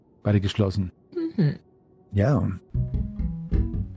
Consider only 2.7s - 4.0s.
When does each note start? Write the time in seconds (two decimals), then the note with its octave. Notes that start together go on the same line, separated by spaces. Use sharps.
2.74 B2
2.94 G#3
3.19 E3
3.52 A#3 E4
3.73 F#2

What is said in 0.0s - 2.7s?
Beide geschlossen. Mhm. Ja.